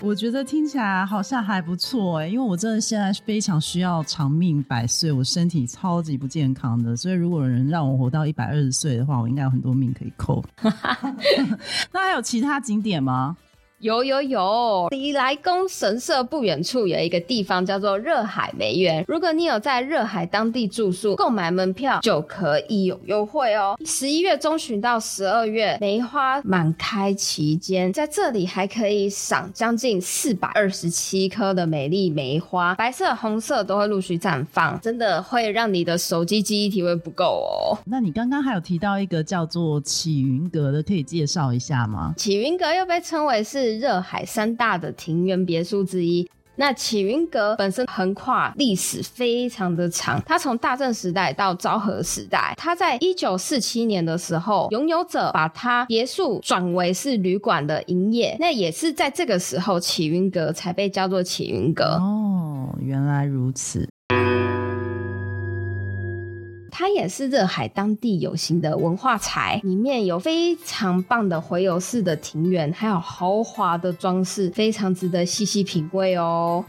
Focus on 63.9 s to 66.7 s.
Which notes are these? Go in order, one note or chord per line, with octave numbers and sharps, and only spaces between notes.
G2 B2 F4 G#6